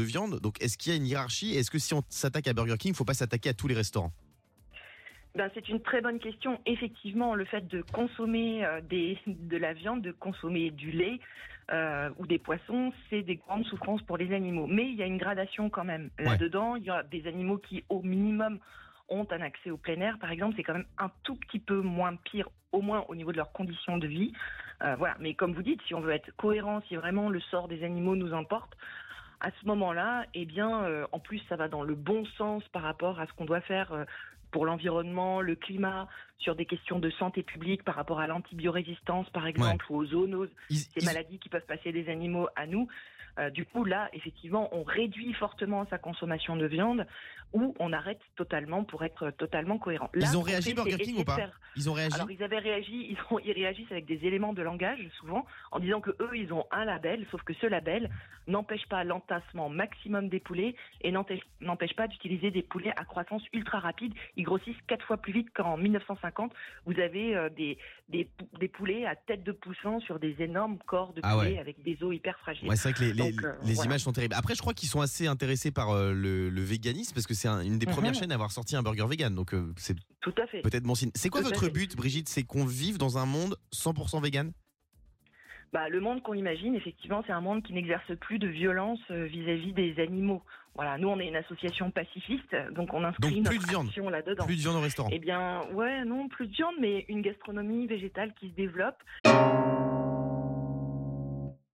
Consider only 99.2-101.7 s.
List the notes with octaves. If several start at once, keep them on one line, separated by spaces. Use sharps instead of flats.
C#2 C3 F3 C#4 G#4 D#5